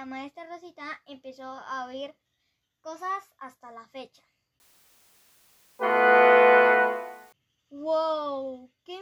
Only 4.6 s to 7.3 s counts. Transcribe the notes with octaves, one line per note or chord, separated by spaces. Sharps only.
A3 B3 F4 F#4 B4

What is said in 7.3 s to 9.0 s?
¡Wow! ¡Qué